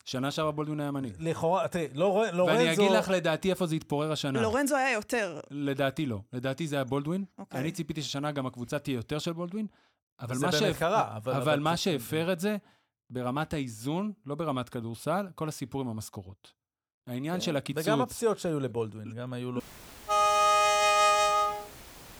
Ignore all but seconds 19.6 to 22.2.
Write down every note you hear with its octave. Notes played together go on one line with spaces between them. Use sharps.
G#4 D#5